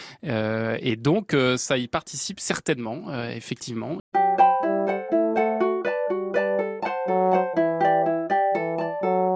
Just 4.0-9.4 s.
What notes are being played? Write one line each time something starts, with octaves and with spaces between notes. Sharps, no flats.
F#3 G4
C5 G5 B5
G3 E4
A4 C5 F#5
A3 E4
A4 C5 F#5
F#4
B4 D5 A5
G3 F#4
B4 D5 A5
A4
C5 F#5 A5
F#3 A4
C5 F#5 A5
E3 E4
G4 D5
E4
G4 D5
E3 A4
D5 A5
F#3 A4